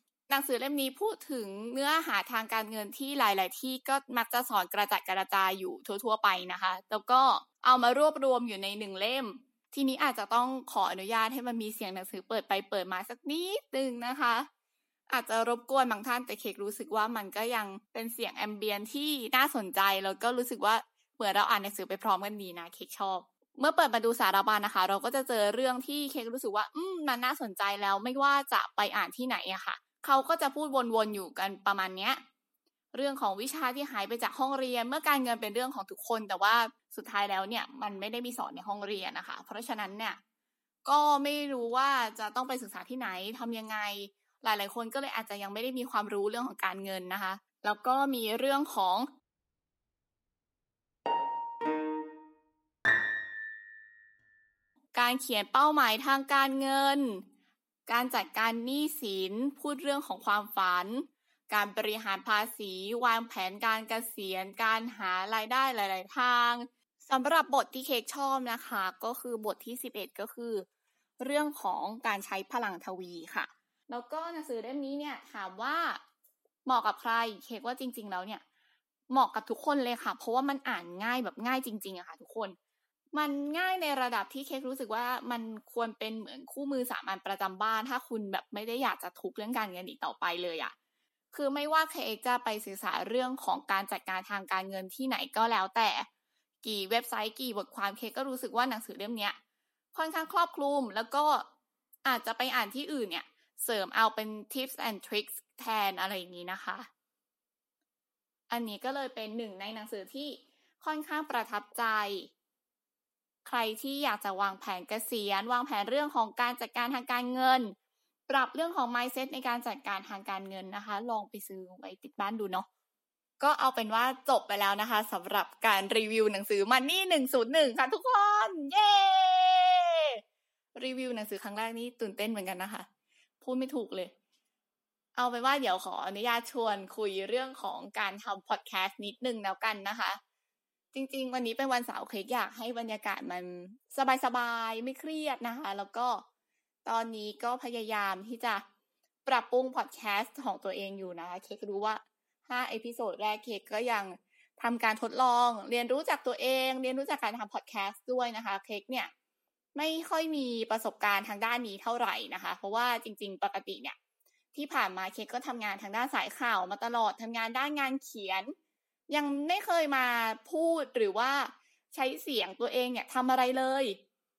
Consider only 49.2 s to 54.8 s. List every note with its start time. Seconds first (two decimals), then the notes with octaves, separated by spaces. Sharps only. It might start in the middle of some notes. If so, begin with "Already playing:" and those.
51.06 A#5
51.61 D#4 A#4
52.85 A6 A#6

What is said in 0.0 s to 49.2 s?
หนังสือเล่มนี้พูดถึงเนื้อหาทางการเงินที่หลาย ๆ ที่ก็มักจะสอนกระจัดกระจายอยู่ทั่ว ๆ ไปนะคะ แล้วก็เอามารวบรวมอยู่ในหนึ่งเล่มทีนี้อาจจะต้องขออนุญาตให้มันมีเสียงหนังสือเปิดไปเปิดมาสักนิดนึงนะคะอาจจะรบกวนบางท่านแต่เคกรู้สึกว่ามันก็ยังเป็นเสียงแอมเบียนที่น่าสนใจแล้วก็รู้สึกว่าเหมือนเราอ่านหนังสือไปพร้อมกันดีนะเคกชอบเมื่อเปิดมาดูสารบัญนะคะ เราก็จะเจอเรื่องที่เคกรู้สึกว่า อืมมันน่าสนใจแล้วไม่ว่าจะไปอ่านที่ไหนอะค่ะเขาก็จะพูดวนๆอยู่กันประมาณเนี้ยเรื่องของวิชาที่หายไปจากห้องเรียน เมื่อการเงินเป็นเรื่องของทุกคน แต่ว่าสุดท้ายแล้วเนี่ยมันไม่ได้มีสอนในห้องเรียนนะคะ เพราะฉะนั้นเนี่ยก็ไม่รู้ว่าจะต้องไปศึกษาที่ไหนทำยังไงหลาย ๆ คนก็เลยอาจจะยังไม่ได้มีความรู้เรื่องของการเงินนะคะแล้วก็มีเรื่องของ